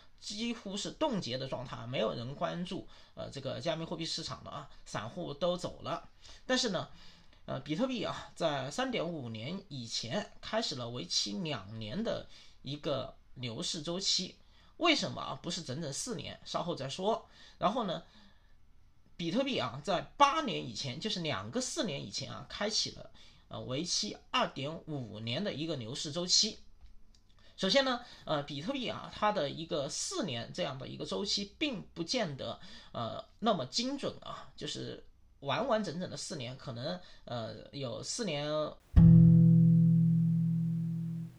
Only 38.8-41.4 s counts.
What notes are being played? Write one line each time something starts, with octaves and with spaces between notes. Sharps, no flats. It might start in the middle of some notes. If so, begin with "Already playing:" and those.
B2 E3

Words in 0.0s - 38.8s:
几乎是冻结的状态，没有人关注呃这个加密货币市场的啊，散户都走了。但是呢，呃，比特币啊，在三点五年以前开始了为期两年的一个牛市周期。为什么啊？不是整整四年？稍后再说。然后呢，比特币啊，在八年以前，就是两个四年以前啊，开启了呃为期二点五年的一个牛市周期。首先呢，呃，比特币啊，它的一个四年这样的一个周期，并不见得呃那么精准啊，就是完完整整的四年，可能呃有四年